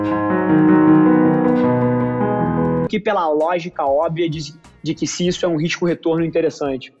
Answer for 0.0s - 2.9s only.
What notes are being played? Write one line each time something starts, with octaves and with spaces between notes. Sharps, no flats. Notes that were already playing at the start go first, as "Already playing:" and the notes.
Already playing: G#2
G#2
F#3
D#3
F#3
D#3
B3
D#3
B3
B2
B3
B3
G#3
E2
B3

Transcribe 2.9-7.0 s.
que pela lógica óbvia de, de que se isso é um risco-retorno interessante.